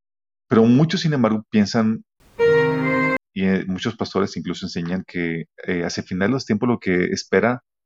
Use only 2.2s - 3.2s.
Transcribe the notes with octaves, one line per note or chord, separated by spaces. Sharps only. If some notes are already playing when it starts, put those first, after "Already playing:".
C3 D#3 A#4
C5